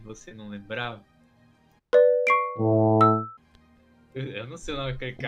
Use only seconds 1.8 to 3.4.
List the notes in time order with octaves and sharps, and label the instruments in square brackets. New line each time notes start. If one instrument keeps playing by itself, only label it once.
[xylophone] B4 D5
C#6 C7 D7
[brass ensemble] A2
[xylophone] E6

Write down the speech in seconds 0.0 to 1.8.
Você não lembrava?